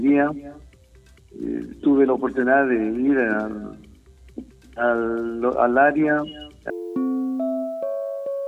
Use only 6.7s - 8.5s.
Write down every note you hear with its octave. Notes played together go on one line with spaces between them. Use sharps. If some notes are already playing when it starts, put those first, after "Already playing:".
Already playing: F4 A4
C4
E5
C#5
C#5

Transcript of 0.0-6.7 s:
día eh, tuve la oportunidad de ir al, área